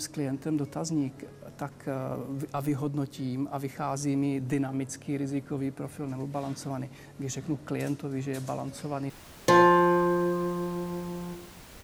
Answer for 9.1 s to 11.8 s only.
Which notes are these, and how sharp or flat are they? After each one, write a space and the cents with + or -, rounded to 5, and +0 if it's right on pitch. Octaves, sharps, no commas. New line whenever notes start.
F3 +5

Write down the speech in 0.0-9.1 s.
s klientem dotazník tak eh, a vyhodnotím a vychází mi dynamický rizikový profil nebo balancovaný. Když řeknu klientovi, že je balancovaný